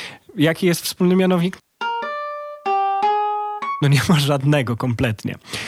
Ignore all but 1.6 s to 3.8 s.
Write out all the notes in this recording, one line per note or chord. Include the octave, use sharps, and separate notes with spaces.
A#4
D5
G4
G#4
C#6